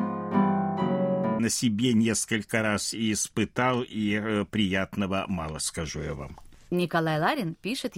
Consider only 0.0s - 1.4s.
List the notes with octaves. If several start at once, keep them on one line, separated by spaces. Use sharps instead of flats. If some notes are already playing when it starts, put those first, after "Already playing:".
Already playing: G#2 F3 G#3 B3 C6
G2 E3 G3 B3
D#2 C#3 F#3 B5
A2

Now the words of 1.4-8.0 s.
на себе несколько раз испытал, и э, приятного мало, скажу я вам. Николай Ларин пишет